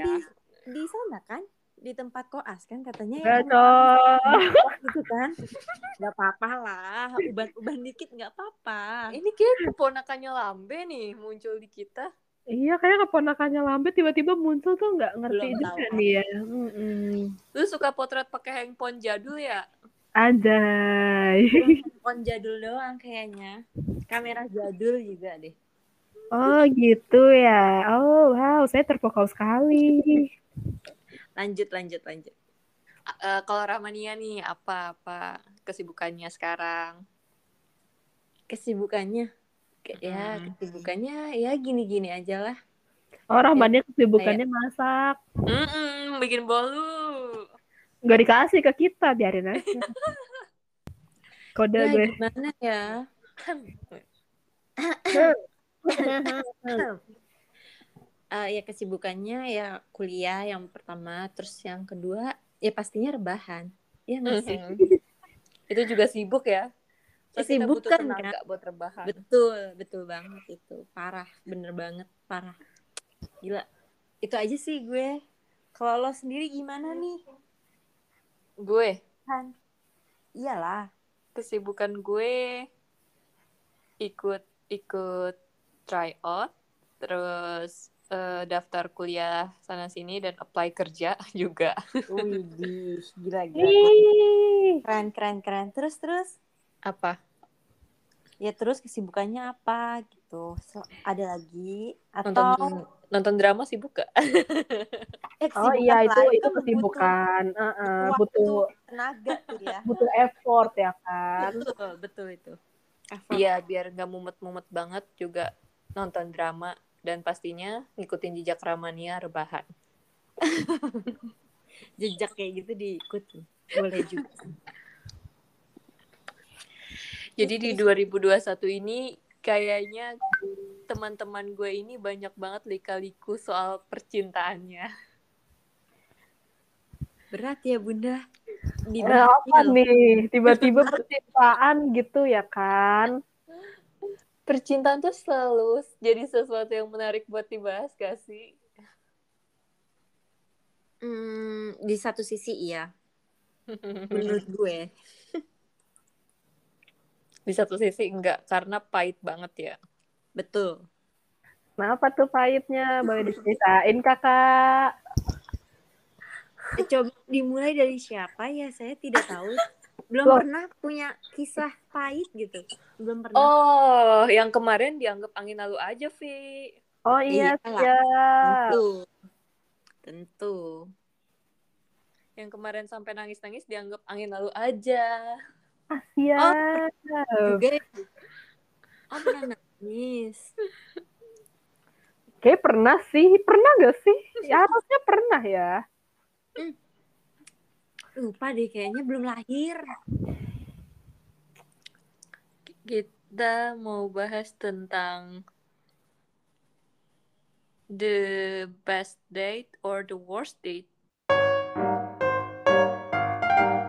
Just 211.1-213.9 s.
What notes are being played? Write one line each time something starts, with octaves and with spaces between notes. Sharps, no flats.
G#1 C#5
G#2 G3 A#3
G#1 C5
G#2 G3 A#3 C#5
G#1 F5
F5
G5
G#2 G3 A#3 F5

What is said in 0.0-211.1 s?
di di sana kan? di tempat koas kan katanya Cok. gitu kan nggak apa-apa lah uban-uban dikit nggak apa-apa Ini kayak keponakannya Lambe nih muncul di kita. Iya, kayak keponakannya lambe tiba-tiba muncul tuh nggak ngerti Belum juga tahu. nih ya. Mm-mm. Lu suka potret pakai handphone jadul ya? Anjay. on jadul doang kayaknya kamera jadul juga deh Oh gitu ya. Oh wow, saya terpukau sekali. lanjut lanjut lanjut Eh, kalau Ramania nih apa apa kesibukannya sekarang? kesibukannya ya Hmm. kesibukannya ya gini-gini aja lah Oh Rahmannya kesibukannya masak. Mm-mm, bikin bolu. Nggak dikasih ke kita, biarin aja. Kode ya gue. gimana ya Eh, ya kesibukannya ya kuliah yang pertama terus yang kedua ya pastinya rebahan ya nggak sih Mhm. Itu juga sibuk ya. Pasti kita butuh Kesibukan, tenaga buat rebahan. betul betul banget itu. Parah bener banget parah. Gila. Itu aja sih gue. Kalau lo sendiri gimana nih? Gue? Kan? Iyalah. Kesibukan gue ikut ikut try out terus eh, daftar kuliah sana sini dan apply kerja juga. Wih, gila gila. Keren keren keren. Terus terus apa ya terus kesibukannya apa gitu So, ada lagi atau nonton nonton drama sibuk gak? eh, Oh iya itu itu kan kesibukan. Butuh, butuh waktu, tenaga tuh ya butuh effort ya kan. betul betul itu Effort. Iya biar nggak mumet-mumet banget juga nonton drama dan pastinya ngikutin jejak Ramania rebahan. jejak kayak gitu diikuti boleh juga Jadi di 2021 ini kayaknya teman-teman gue ini banyak banget lika-liku soal percintaannya. berat ya bunda Eh, dibahas apa loh. nih? Tiba-tiba percintaan gitu ya kan? Percintaan tuh selalu jadi sesuatu yang menarik buat dibahas gak sih? Hmm, di satu sisi iya menurut gue Di satu sisi enggak karena pahit banget ya. betul Kenapa tuh pahitnya? Boleh diceritain kakak? Eh, coba dimulai dari siapa ya saya tidak tahu belum Loh. pernah punya kisah pahit gitu belum pernah Oh, yang kemarin dianggap angin lalu aja, Vi. Oh iya, siap. tentu tentu Yang kemarin sampai nangis-nangis dianggap angin lalu aja. Siap. juga itu. oh pernah nangis Kayak pernah sih. Pernah gak sih? Ya harusnya pernah ya. lupa deh kayaknya belum lahir Kita mau bahas tentang the best date or the worst date